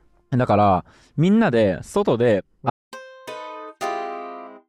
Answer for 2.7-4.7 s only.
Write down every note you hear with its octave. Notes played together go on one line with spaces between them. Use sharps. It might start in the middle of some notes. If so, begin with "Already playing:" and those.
C5
D#4 A4 B4
G#3 C4 E4 F4 G4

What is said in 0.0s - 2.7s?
だからみんなで外でうん。